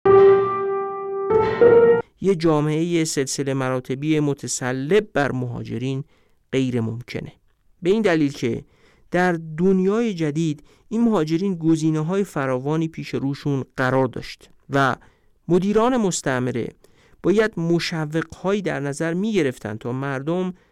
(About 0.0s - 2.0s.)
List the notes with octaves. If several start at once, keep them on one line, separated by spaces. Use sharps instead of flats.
G4
A4
A#4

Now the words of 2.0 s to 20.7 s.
یه جامعه سلسله مراتبی متسلب بر مهاجرین غیر ممکنه به این دلیل که در دنیای جدید این مهاجرین گزینه های فراوانی پیش روشون قرار داشت و مدیران مستعمره باید مشوق هایی در نظر می گرفتن تا مردم